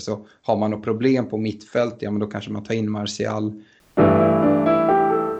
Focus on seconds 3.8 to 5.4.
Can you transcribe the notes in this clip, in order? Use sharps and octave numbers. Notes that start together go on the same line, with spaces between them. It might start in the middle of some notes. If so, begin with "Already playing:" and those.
G2 E3 A3 D4
E4
D4
E4
G4
A4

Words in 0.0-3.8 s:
Så har man något problem på mittfält, ja men då kanske man tar in Martial.